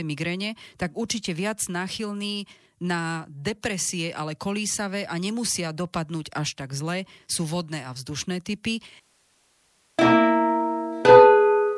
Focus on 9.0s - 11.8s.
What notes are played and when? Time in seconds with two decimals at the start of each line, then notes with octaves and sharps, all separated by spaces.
9.99 A#3 E4
11.05 G#4 B4 A5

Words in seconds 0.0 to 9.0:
migréne, tak určite viac náchylní na depresie, ale kolísavé a nemusia dopadnúť až tak zle, sú vodné a vzdušné typy.